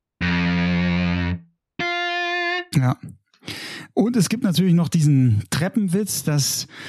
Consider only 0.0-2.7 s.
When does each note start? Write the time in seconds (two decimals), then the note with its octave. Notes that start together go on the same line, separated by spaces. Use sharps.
0.22 F2
1.80 F4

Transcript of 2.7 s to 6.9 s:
Ja. Und es gibt natürlich noch diesen Treppenwitz, dass